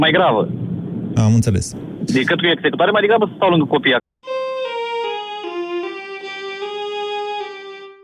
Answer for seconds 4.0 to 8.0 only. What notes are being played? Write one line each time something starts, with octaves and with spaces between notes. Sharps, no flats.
C5
A#4
G#4
F4
G4
G4
G#4
G4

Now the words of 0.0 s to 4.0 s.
mai gravă. Am înțeles. Decât cu executare, mai degrabă să stau lângă copii